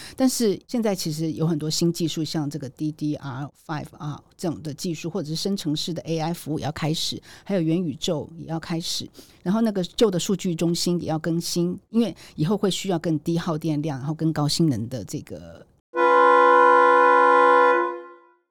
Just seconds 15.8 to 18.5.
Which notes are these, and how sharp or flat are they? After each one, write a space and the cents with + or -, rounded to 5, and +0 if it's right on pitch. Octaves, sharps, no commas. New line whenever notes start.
C#4 -5 F4 +0 B4 +0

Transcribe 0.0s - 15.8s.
但是现在其实有很多新技术，像这个 DDR five 啊这种的技术，或者是生成式的 AI 服务也要开始，还有元宇宙也要开始，然后那个旧的数据中心也要更新，因为以后会需要更低耗电量，然后更高性能的这个。